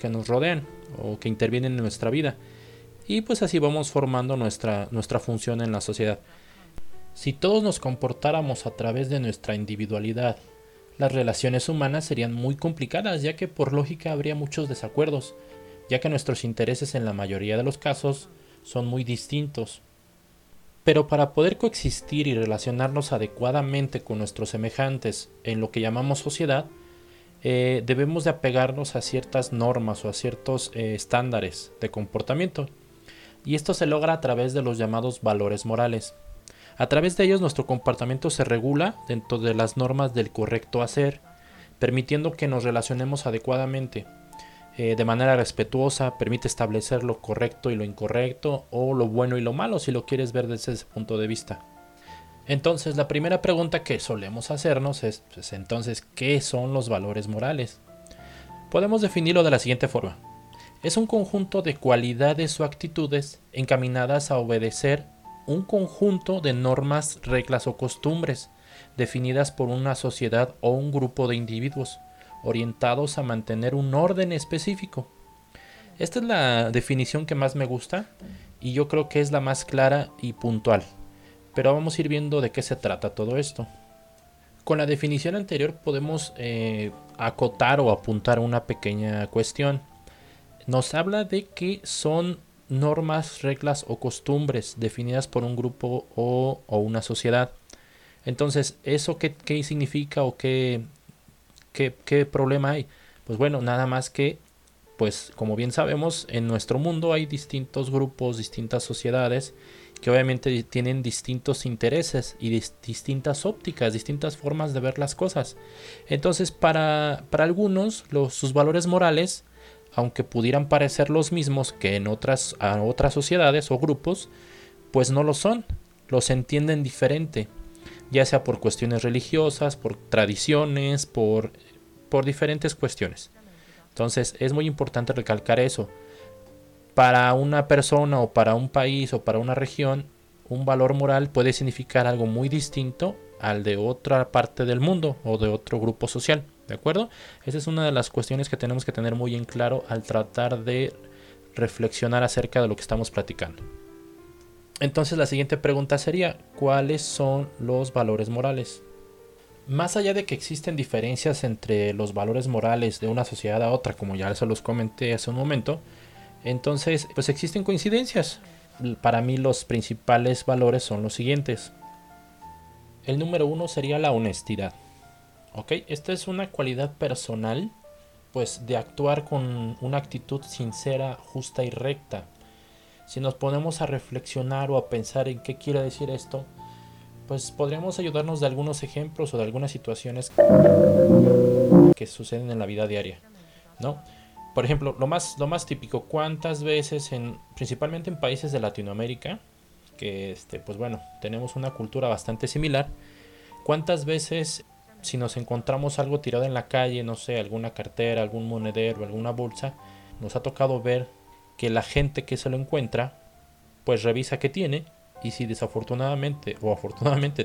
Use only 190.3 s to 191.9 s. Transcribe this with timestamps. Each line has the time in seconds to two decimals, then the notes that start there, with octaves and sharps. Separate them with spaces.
190.38 D5
190.49 G#1 G2 D#3 C5 D#5
190.64 B4 D5
190.80 C5
190.96 C5
191.10 B1 C5
191.14 B2
191.25 B4
191.56 C5
191.71 D3 F3 C5